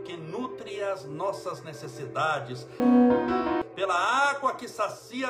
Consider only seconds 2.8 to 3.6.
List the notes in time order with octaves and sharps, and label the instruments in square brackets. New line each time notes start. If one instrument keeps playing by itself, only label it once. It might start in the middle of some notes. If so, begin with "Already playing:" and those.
Already playing: [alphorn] B3 [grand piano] C#4 D#4
[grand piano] D#4 F4
E4 F#4
D#4 F4